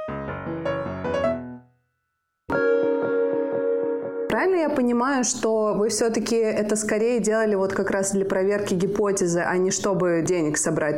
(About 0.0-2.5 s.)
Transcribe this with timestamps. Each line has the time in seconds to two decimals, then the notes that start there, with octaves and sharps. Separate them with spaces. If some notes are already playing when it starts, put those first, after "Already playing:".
Already playing: D#5
0.08 C#2
0.28 F#1
0.46 E3
0.65 F#1 C#5
0.86 F#2
1.04 E2 B4
1.14 C#5
1.24 B2 E5